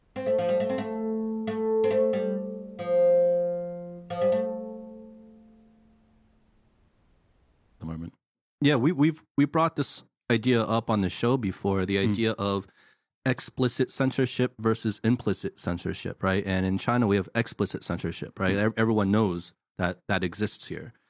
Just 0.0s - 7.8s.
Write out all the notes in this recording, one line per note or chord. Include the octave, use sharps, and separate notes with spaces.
C4
A3
F3
G3
A3
C4
A3
A3
C4
A3
G3
F3
F3
G3
A3